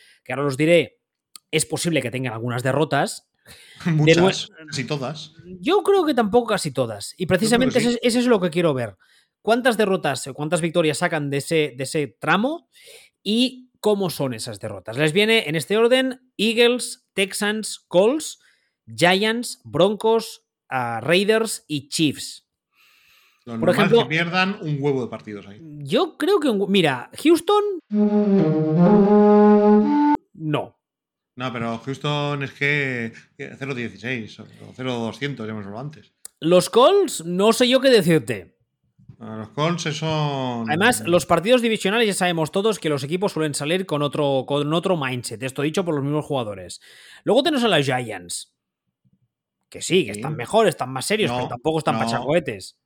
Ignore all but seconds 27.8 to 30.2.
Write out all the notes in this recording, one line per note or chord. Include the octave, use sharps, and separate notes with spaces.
G#3
G#3
G3
D#3
D#3
D#3
F3
G#3
G3
G#3
D4